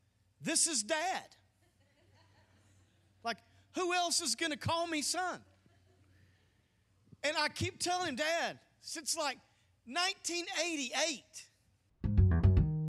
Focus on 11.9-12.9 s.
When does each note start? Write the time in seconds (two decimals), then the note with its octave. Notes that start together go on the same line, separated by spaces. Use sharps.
12.04 G#2
12.17 F#2
12.31 E2
12.43 F#2
12.57 D#3